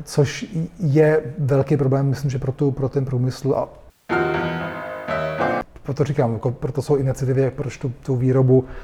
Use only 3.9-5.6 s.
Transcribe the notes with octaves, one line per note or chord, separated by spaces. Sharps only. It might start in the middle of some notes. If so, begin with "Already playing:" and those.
D#2 C3 F3 F#4 F6
E2 B2
G#1
D#2 C#5 E5
B1 A#2 D3 C4 D6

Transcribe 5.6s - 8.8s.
proto říkám, jako proto jsou iniciativy, proč tu, tu výrobu